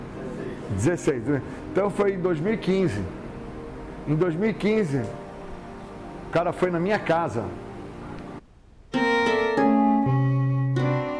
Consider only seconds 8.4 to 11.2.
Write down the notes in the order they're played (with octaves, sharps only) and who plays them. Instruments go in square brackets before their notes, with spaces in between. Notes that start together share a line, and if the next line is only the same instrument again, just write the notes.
[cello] A#3 A#4 [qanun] C4
[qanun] A4 D5 E5
[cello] A3 [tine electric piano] C#4 [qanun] G#4
[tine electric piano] C3 [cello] C#4
[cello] C4 D4 [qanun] F#4 B4